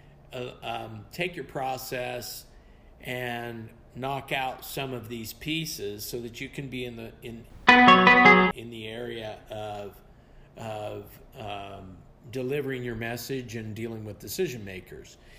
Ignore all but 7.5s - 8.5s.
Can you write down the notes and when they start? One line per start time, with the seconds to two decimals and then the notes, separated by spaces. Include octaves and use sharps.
7.69 B3 B4
7.87 F#3 C#5
8.07 B3 B4
8.25 F#3 G#4